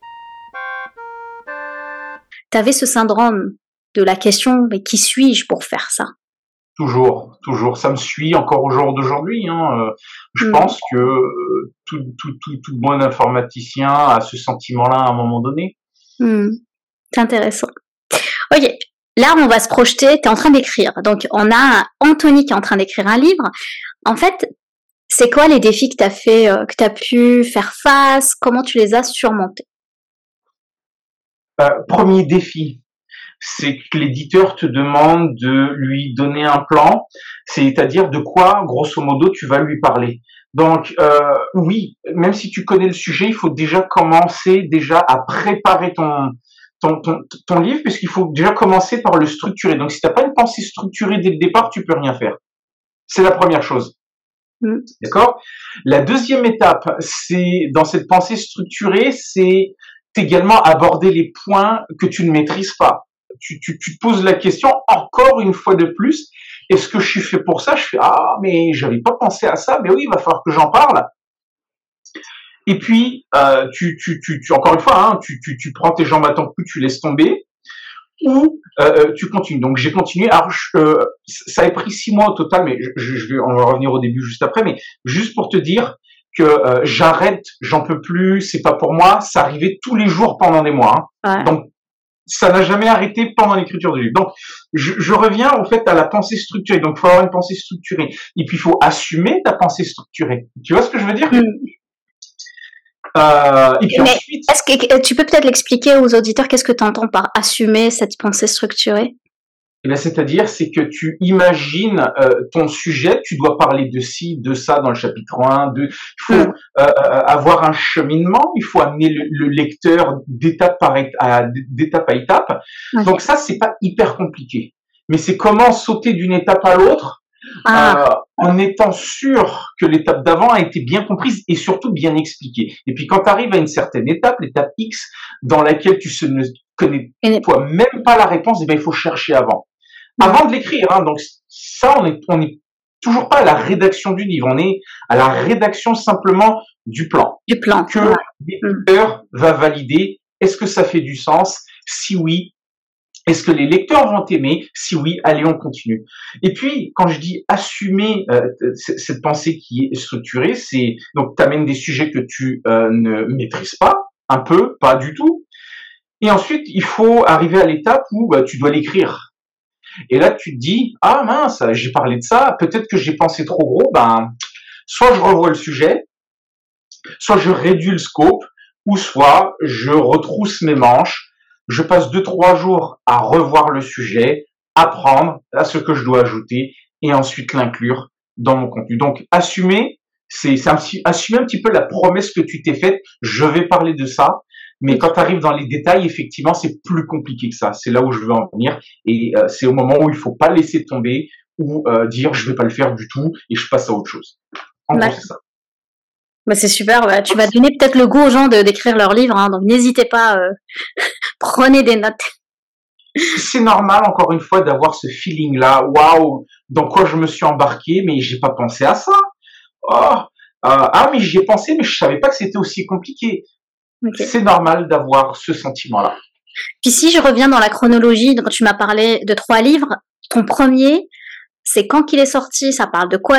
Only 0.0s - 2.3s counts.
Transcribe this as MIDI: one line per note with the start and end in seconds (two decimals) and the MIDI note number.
0.02 0.47 82
0.54 0.85 72
0.54 0.85 77
0.54 0.85 79
0.54 0.85 85
0.97 1.40 70
1.47 2.15 62
1.47 2.15 72
1.47 2.15 74
1.47 2.15 81